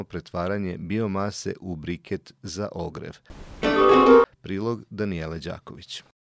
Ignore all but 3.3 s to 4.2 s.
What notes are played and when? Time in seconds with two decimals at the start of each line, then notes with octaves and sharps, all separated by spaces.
3.63 A3 D4 D5
3.76 G4 B4 C#6 D#6
3.89 C4 F#4 G#4
4.06 C4 A4 A#4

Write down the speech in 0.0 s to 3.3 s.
pretvaranje biomase u briket za ogrev.